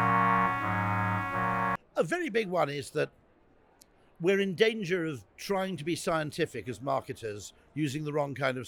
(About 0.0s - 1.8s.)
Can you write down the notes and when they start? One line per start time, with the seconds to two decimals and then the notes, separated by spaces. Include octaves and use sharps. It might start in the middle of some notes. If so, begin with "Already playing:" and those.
Already playing: A#2 F#3 C#4
0.60 G#2 F#3
1.31 A#2 F#3